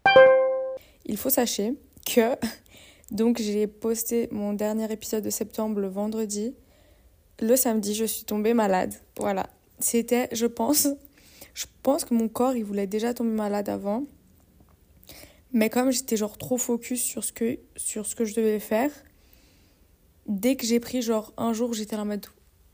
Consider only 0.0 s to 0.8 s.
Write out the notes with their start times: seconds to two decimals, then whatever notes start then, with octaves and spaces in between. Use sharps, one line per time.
0.06 G5
0.16 C5
0.26 C5